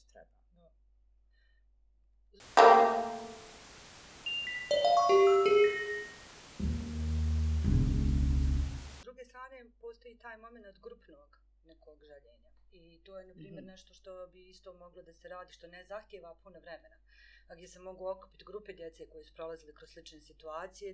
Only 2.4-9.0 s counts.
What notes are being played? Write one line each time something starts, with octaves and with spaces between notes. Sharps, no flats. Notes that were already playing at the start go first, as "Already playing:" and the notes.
A3 A#3 G4
F7
B6
D5
F5
C#6
G4
E6
G#4
A#6
D#2
E1 C#2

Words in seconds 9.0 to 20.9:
druge strane, postoji taj moment grupnog nekog željenja. I to je, na primjer, mm -hmm. nešto što bi isto moglo da se radi, što ne zahtjeva puno vremena. A gdje se mogu okupiti grupe djece koji su prolazili kroz slične situacije,